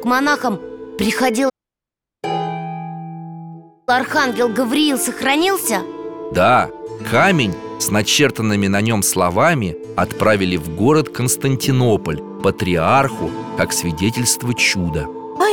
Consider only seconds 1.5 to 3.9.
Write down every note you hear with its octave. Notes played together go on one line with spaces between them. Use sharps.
E3 G#4 G5